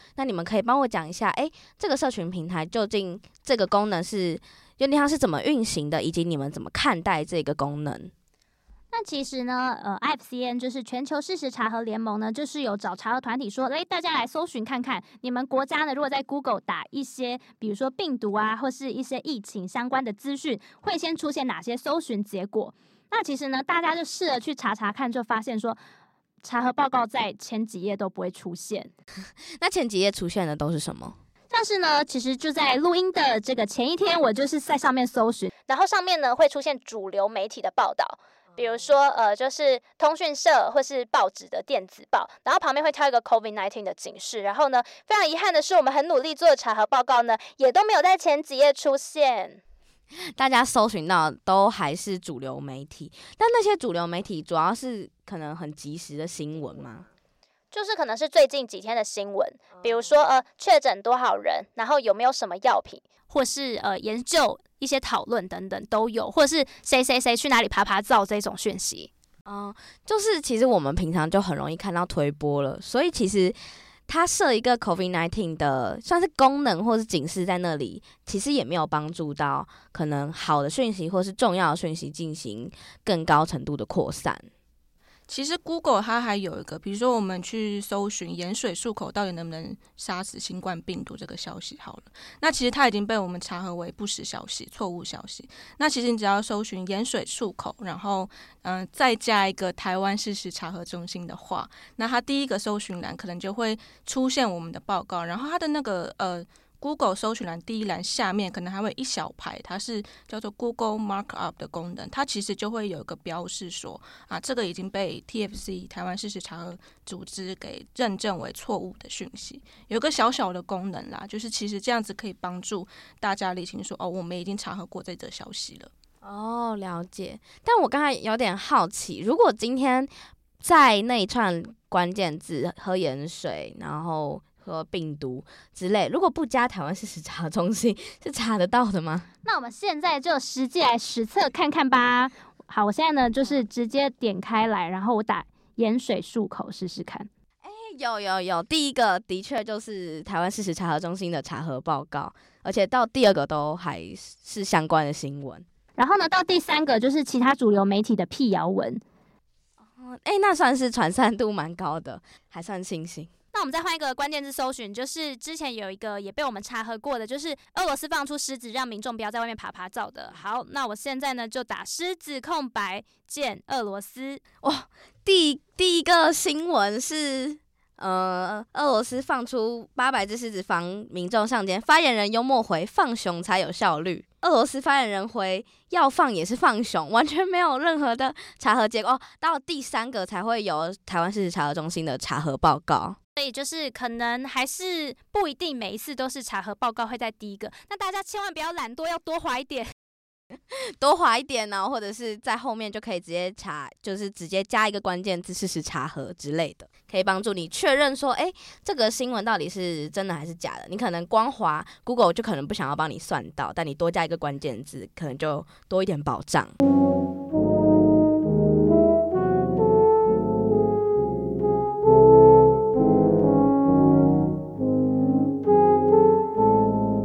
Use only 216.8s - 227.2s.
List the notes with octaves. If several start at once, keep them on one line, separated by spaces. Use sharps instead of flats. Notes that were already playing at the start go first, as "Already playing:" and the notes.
Already playing: F#2 E3 C4 C#4
G#1 G#2 F#3 A3 D#4
D#2 D#3 G#3
E4
E2 C3 F#3 F#4
A4
G#1 G#2 F#3 A3 C4
G#4
C#2 C3 F#3
G#4
C2 C3 E3 C4 A4
G#1 G#2 E3 C4
C#4
G#1 F#2 D#3 F#3
G#2 D#3 G#3 C4
C#4
F#2 D#3 F#3 C4 G#4
A4
A1 A2 G#3 C4 A4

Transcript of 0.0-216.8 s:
那你们可以帮我讲一下，诶，这个社群平台究竟这个功能是有点像是怎么运行的，以及你们怎么看待这个功能？那其实呢，呃，IFCN 就是全球事实查核联盟呢，就是有找查核团体说，诶，大家来搜寻看看，你们国家呢，如果在 Google 打一些，比如说病毒啊，或是一些疫情相关的资讯，会先出现哪些搜寻结果？那其实呢，大家就试着去查查看，就发现说，查核报告在前几页都不会出现。那前几页出现的都是什么？但是呢，其实就在录音的这个前一天，我就是在上面搜寻，然后上面呢会出现主流媒体的报道。比如说，呃，就是通讯社或是报纸的电子报，然后旁边会跳一个 COVID-19 的警示。然后呢，非常遗憾的是，我们很努力做的查核报告呢，也都没有在前几页出现。大家搜寻到都还是主流媒体，但那些主流媒体主要是可能很及时的新闻吗？就是可能是最近几天的新闻，比如说呃，确诊多少人，然后有没有什么药品，或是呃研究一些讨论等等都有，或者是谁谁谁去哪里爬爬照这种讯息。嗯，就是其实我们平常就很容易看到推播了，所以其实 它设一个 COVID nineteen 的算是功能或是警示在那里，其实也没有帮助到可能好的讯息或是重要的讯息进行 更高程度的扩散。其实 Google 它还有一个，比如说我们去搜寻盐水漱口到底能不能杀死新冠病毒这个消息好了，那其实它已经被我们查核为不实消息、错误消息。那其实你只要搜寻盐水漱口，然后嗯、再加一个台湾事实查核中心的话，那它第一个搜寻栏可能就会出现我们的报告，然后它的那个呃。Google 搜寻栏第一栏下面可能还会一小排，它是叫做 Google Markup 的功能，它其实就会有一个标示说啊，这个已经被 TFC 台湾事实查核组织给认证为错误的讯息，有个小小的功能啦，就是其实这样子可以帮助 大家理清说哦，我们已经查核过这则消息了。哦，了解。但我刚才有点好奇，如果今天在那一串关键字喝盐水，然后。和病毒之类，如果不加台湾事实查核中心，是查得到的吗？那我们现在就实际来实测看看吧。好，我现在呢就是直接点开来，然后我打盐水漱口试试看。哎，有有有，第一个的确就是台湾事实查核中心的查核报告，而且到第二个都还是相关的新闻。然后呢，到第三个就是其他主流媒体的辟谣文。哦，哎，那算是传散度蛮高的，还算清醒。那我们再换一个关键字搜寻，就是之前有一个也被我们查核过的，就是俄罗斯放出狮子，让民众不要在外面趴趴走的。好，那我现在呢就打狮子空白键俄罗斯。哇，第第一个新闻是，呃，俄罗斯放出八百只狮子防民众上街，发言人幽默回放熊才有效率。俄罗斯发言人回要放也是放熊，完全没有任何的查核结果。哦，到第三个才会有台湾事实查核中心的查核报告。所以就是可能还是不一定每一次都是查核报告会在第一个，那大家千万不要懒惰，要多划一点。多划一点呢，或者是在后面就可以直接查，就是直接加一个关键字“事实查核”之类的，可以帮助你确认说，哎，这个新闻到底是真的还是假的。你可能光滑 Google 就可能不想要帮你算到，但你多加一个关键字，可能就多一点保障。